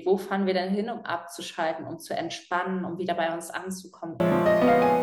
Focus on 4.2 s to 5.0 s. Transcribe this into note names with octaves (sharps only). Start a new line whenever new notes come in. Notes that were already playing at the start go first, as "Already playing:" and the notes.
Already playing: A#2 F3 G#3 C#5 D5 E5
F3
D#5
B3
F5
G#5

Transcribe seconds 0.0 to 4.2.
Wo fahren wir denn hin, um abzuschalten, um zu entspannen, um wieder bei uns anzukommen,